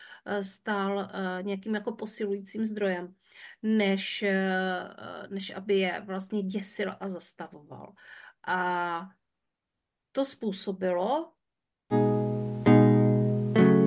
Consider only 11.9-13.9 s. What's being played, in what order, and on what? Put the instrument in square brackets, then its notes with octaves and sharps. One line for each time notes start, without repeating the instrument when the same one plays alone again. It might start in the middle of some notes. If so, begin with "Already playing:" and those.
Already playing: [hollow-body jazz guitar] B2 G#3 D#4 G#4
B2 G#3 D#4
C#3 F#3 A3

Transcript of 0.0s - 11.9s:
e, stal e, nějakým jako posilujícím zdrojem, než, e, než aby je vlastně děsil a zastavoval. A to způsobilo,